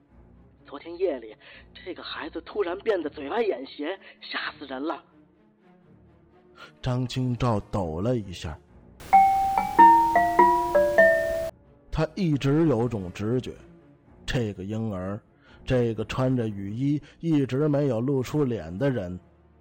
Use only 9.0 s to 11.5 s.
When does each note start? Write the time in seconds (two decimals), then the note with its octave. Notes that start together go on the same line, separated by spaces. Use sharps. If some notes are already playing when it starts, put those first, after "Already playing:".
9.13 G5
9.58 G#5
9.79 E4
10.16 F5
10.39 F4
10.75 D5
10.98 E5